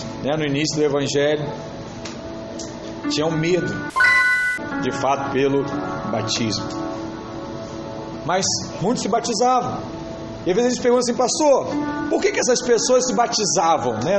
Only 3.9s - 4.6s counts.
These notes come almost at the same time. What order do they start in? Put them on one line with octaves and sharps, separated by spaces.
C6 F#6 B6